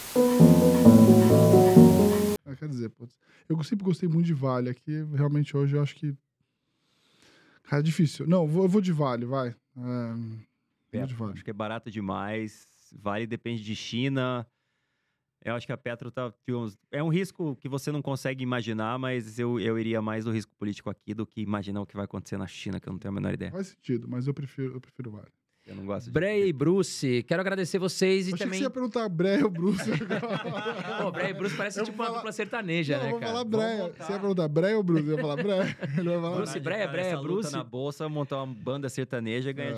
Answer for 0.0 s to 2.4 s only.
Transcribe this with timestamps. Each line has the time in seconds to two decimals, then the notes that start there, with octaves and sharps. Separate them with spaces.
0.16 B3
0.40 F2
0.62 B3
0.85 A2
1.07 F#3
1.30 A1
1.53 F#3
1.76 F#2
1.99 G#3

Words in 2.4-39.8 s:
É, quer dizer, putz, eu sempre gostei muito de Vale. Aqui, realmente, hoje eu acho que. Cara, é difícil. Não, eu vou, de Vale, vai. É, vou de Vale. Acho que é barato demais. Vale depende de China. Eu acho que a Petro tá. É um risco que você não consegue imaginar, mas eu, eu iria mais do risco político aqui do que imaginar o que vai acontecer na China, que eu não tenho a menor ideia. Faz sentido, mas eu prefiro, eu prefiro Vale. Eu não gosto de. Breia e Bruce, quero agradecer vocês e Eu achei que também. você ia perguntar Breia ou Bruce. Pô, Breia e Bruce parece Eu tipo vou uma falar- dupla sertaneja, Não, eu né, vou cara? falar voltar. Você ia perguntar Breia ou Bruce? Eu ia falar Breia. Ele vai falar Bruce, de Breia, nessa luta Bruce. na bolsa, montar uma banda sertaneja e ganhar É.